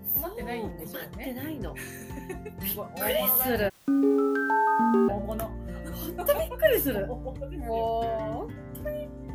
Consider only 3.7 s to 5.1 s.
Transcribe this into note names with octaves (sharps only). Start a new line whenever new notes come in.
C#4
G#4
E6
G6
A5
D#6
A#3
G4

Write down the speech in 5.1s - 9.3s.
本当びっくりする。もう本当に。